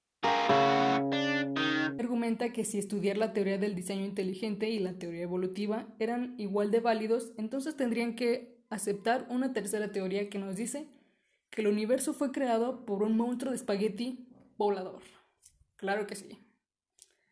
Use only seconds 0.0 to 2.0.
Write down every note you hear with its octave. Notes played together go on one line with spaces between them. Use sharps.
F4 G#4 A#4 G5
A2 C#3 F#4
D4
D#3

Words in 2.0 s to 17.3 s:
argumenta que si estudiar la teoría del diseño inteligente y la teoría evolutiva eran igual de válidos, entonces tendrían que aceptar una tercera teoría que nos dice que el universo fue creado por un monstruo de espagueti volador. Claro que sí.